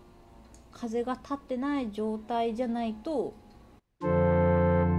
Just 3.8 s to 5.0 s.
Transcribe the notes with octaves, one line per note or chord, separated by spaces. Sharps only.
F2 D3 F3 A4 C5